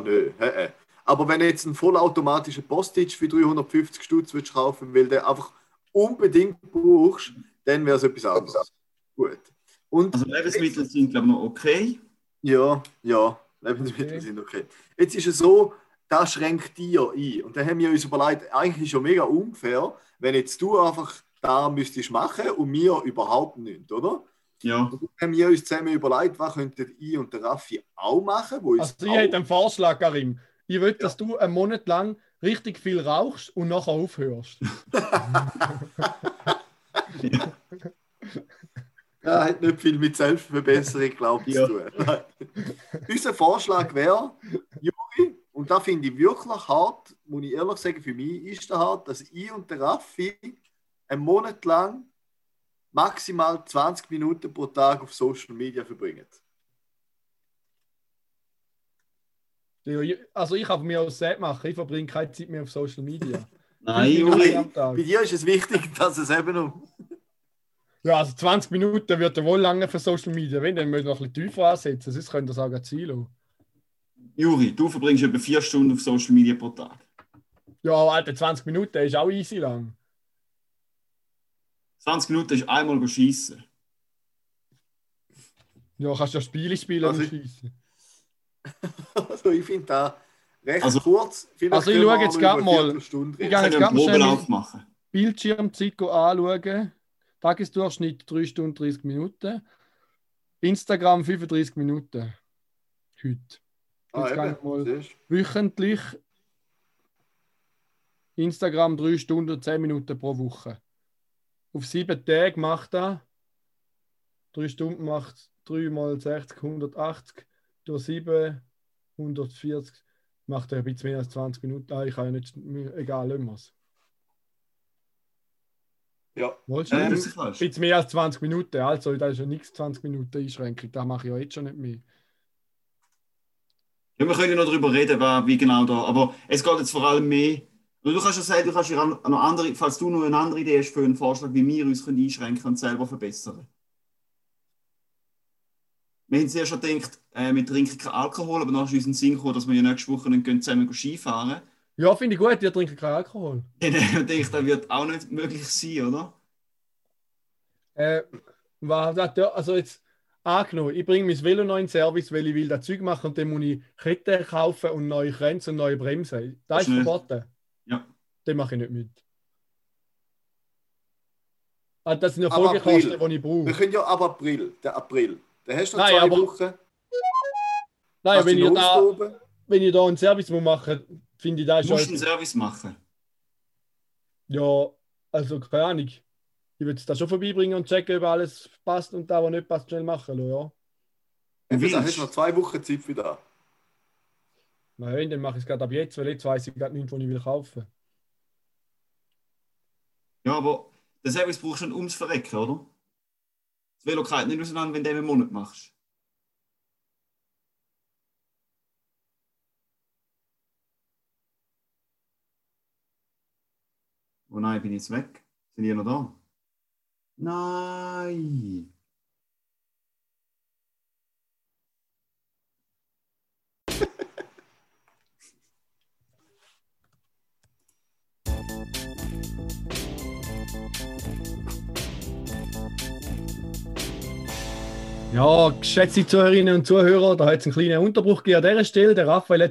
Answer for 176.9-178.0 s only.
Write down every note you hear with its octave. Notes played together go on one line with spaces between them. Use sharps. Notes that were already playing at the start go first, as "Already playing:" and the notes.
B4
F#5
C6
C#5
G#5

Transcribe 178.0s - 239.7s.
Nein, wenn noch da, wenn ich da einen Service muss machen finde ich das Du musst schon. einen Service machen. Ja, also keine Ahnung. Ich würde es da schon vorbeibringen und checken, ob alles passt und da, was nicht passt, schnell machen lassen, ja. Willst. Da hast du noch zwei Wochen Zeit für das. Nein, dann mache ich es gerade ab jetzt, weil jetzt weiß ich gerade nicht, was ich will kaufen. Ja, aber den Service brauchst du schon ums Verrecken, oder? Das Velo geht nicht auseinander, wenn du den einen Monat machst. Oh nein, bin ich jetzt weg? Sind die noch da? Nein! Ja, geschätzte Zuhörerinnen und Zuhörer, da hat es einen kleinen Unterbruch gegeben an dieser Stelle. Der Raphael hat